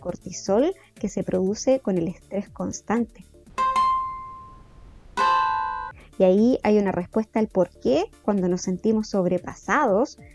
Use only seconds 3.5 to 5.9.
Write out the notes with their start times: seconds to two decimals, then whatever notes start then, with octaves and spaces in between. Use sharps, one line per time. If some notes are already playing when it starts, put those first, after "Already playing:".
3.58 C5
3.76 C6
5.17 B4 C5 A5